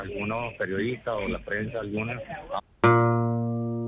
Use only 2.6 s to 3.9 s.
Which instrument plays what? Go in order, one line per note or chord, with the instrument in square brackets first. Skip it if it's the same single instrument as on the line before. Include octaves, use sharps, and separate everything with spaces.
[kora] A#2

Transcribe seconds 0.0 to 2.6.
algunos periodistas o la prensa alguna ha